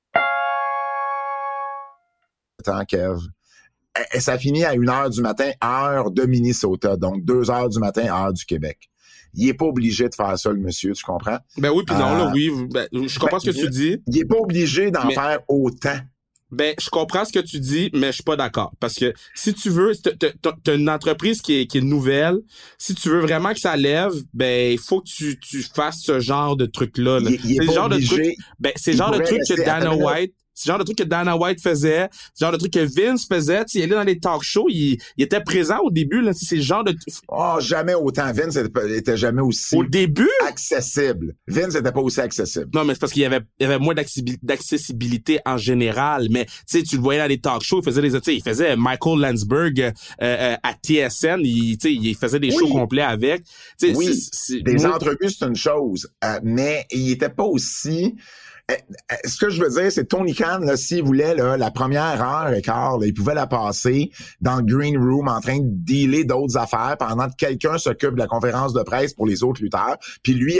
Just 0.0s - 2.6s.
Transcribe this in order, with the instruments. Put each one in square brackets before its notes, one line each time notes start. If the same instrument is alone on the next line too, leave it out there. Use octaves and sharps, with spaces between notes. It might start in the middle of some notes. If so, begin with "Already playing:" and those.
[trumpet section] C#5 G#5 C#6 [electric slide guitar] F5